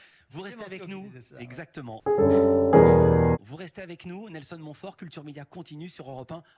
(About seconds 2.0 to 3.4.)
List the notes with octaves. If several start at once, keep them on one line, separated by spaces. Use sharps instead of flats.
G#4
F#2 D3 G3 A4
E2 B2 G3 B3 G#4 A#4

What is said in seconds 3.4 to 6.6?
Ouais. Vous restez avec nous. Nelson Montfort, Culture Média continue sur Europe 1